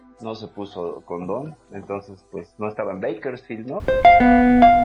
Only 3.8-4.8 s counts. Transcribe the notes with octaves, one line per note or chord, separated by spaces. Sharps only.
C5
F5
B3
F5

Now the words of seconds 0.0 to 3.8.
no se puso condón, entonces pues no estaba en Bakersfield, ¿no?